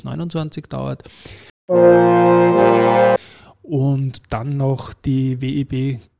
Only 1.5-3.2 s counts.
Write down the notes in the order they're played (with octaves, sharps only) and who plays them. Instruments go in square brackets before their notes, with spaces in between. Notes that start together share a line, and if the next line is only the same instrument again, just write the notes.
[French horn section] A#2 F3 C5
A#2 G3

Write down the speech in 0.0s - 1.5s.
29 dauert.